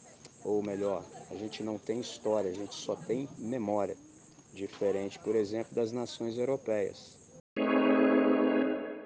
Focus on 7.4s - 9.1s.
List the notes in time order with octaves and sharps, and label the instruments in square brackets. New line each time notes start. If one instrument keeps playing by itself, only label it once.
[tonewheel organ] A3 C4 D#4 G#4 B4 C#5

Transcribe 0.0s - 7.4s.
ou melhor, a gente não tem história, a gente só tem memória diferente, por exemplo, das nações europeias,